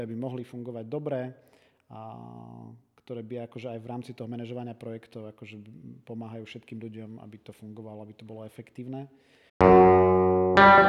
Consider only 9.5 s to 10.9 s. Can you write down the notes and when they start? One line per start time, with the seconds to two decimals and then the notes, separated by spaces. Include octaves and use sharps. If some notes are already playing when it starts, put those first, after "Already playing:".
9.61 F#2
10.57 G3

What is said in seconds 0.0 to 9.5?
by mohli fungovať dobre, a ktoré by akože aj v rámci toho manažovania projektov akože pomáhajú všetkým ľuďom, aby to fungovalo, aby to bolo efektívne.